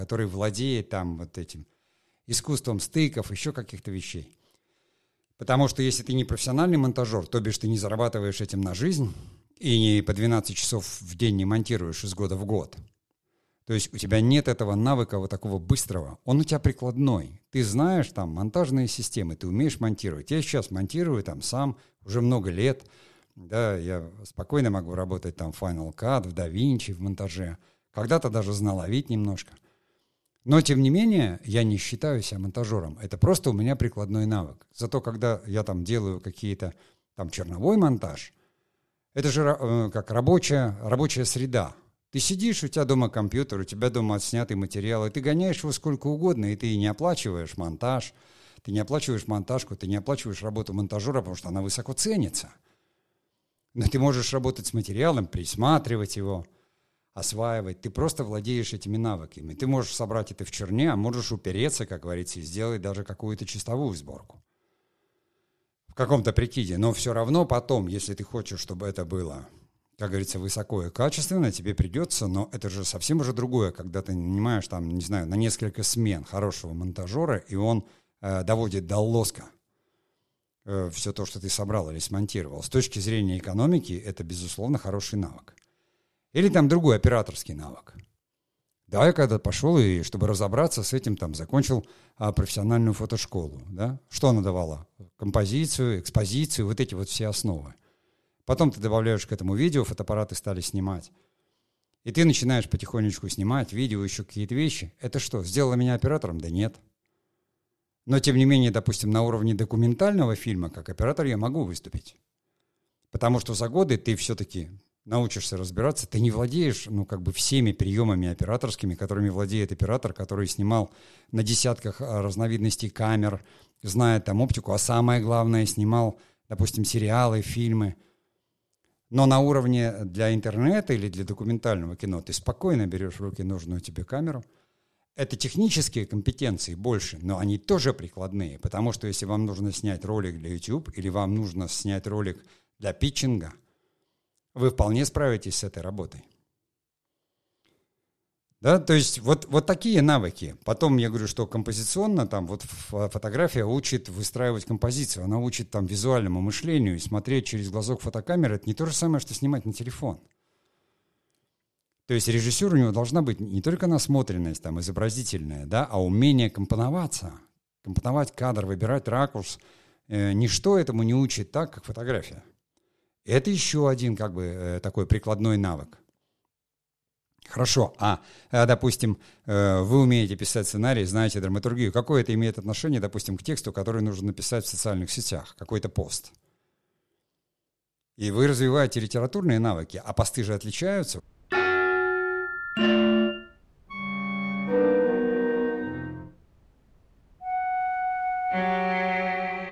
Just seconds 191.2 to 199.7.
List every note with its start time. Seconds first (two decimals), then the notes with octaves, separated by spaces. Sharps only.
191.52 F#4 F#5 G#5 F6 A6
192.77 A3 F4 D5 F7
193.90 C#3 G3 C#6
194.68 A#3 B3 D4 D#4
195.04 D#3 F#3 B3
195.79 F2 C3
197.41 F#5
198.52 F#3 G4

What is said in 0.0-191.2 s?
который владеет там вот этим искусством стыков, еще каких-то вещей. Потому что если ты не профессиональный монтажер, то бишь ты не зарабатываешь этим на жизнь и по 12 часов в день не монтируешь из года в год. То есть у тебя нет этого навыка вот такого быстрого. Он у тебя прикладной. Ты знаешь там монтажные системы, ты умеешь монтировать. Я сейчас монтирую там сам уже много лет. Да, я спокойно могу работать там в Final Cut, в DaVinci, в монтаже. Когда-то даже знал ловить немножко. Но, тем не менее, я не считаю себя монтажером. Это просто у меня прикладной навык. Зато когда я там делаю какие-то там черновой монтаж, это же э, как рабочая, рабочая среда. Ты сидишь, у тебя дома компьютер, у тебя дома отснятый материал, и ты гоняешь его сколько угодно, и ты не оплачиваешь монтаж, ты не оплачиваешь монтажку, ты не оплачиваешь работу монтажера, потому что она высоко ценится. Но ты можешь работать с материалом, присматривать его– осваивать. Ты просто владеешь этими навыками. Ты можешь собрать это в черне, а можешь упереться, как говорится, и сделать даже какую-то чистовую сборку. В каком-то прикиде. Но все равно потом, если ты хочешь, чтобы это было, как говорится, высоко и качественно, тебе придется, но это же совсем уже другое, когда ты нанимаешь там, не знаю, на несколько смен хорошего монтажера, и он э, доводит до лоска э, все то, что ты собрал или смонтировал. С точки зрения экономики, это, безусловно, хороший навык. Или там другой операторский навык. Да, я когда пошел, и чтобы разобраться с этим, там, закончил а, профессиональную фотошколу. Да? Что она давала? Композицию, экспозицию, вот эти вот все основы. Потом ты добавляешь к этому видео, фотоаппараты стали снимать. И ты начинаешь потихонечку снимать видео, еще какие-то вещи. Это что, сделало меня оператором? Да нет. Но, тем не менее, допустим, на уровне документального фильма, как оператор, я могу выступить. Потому что за годы ты все-таки научишься разбираться, ты не владеешь, ну, как бы всеми приемами операторскими, которыми владеет оператор, который снимал на десятках а, разновидностей камер, знает там оптику, а самое главное, снимал, допустим, сериалы, фильмы. Но на уровне для интернета или для документального кино ты спокойно берешь в руки нужную тебе камеру. Это технические компетенции больше, но они тоже прикладные, потому что если вам нужно снять ролик для YouTube или вам нужно снять ролик для питчинга– вы вполне справитесь с этой работой. Да, то есть вот, вот такие навыки. Потом я говорю, что композиционно там вот фотография учит выстраивать композицию, она учит там визуальному мышлению и смотреть через глазок фотокамеры. Это не то же самое, что снимать на телефон. То есть режиссер у него должна быть не только насмотренность там изобразительная, да, а умение компоноваться, компоновать кадр, выбирать ракурс. Э, ничто этому не учит так, как фотография. Это еще один как бы э, такой прикладной навык. Хорошо, а, э, допустим, э, вы умеете писать сценарий, знаете драматургию. Какое это имеет отношение, допустим, к тексту, который нужно написать в социальных сетях, какой-то пост? И вы развиваете литературные навыки, а посты же отличаются.